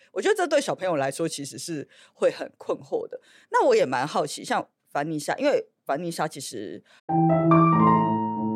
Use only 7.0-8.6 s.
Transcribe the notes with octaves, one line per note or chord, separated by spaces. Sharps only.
E3 G5
E5
E3
D6
A2 A#5
C6
A#5
A2
A2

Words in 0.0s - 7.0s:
我觉得这对小朋友来说其实是会很困惑的。那我也蛮好奇，像凡妮莎，因为凡妮莎其实